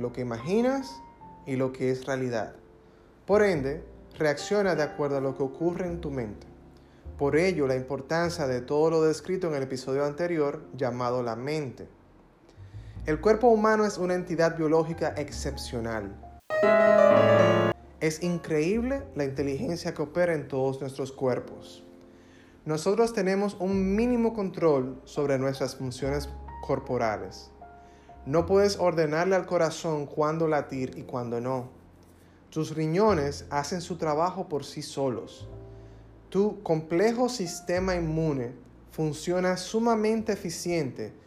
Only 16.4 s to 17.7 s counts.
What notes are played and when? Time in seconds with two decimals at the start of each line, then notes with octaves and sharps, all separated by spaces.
16.50 D#5
16.63 G#3 E5
16.80 D#5
16.87 G#3
16.98 D5
17.11 A2
17.17 C#5
17.29 D5
17.35 F3 C#5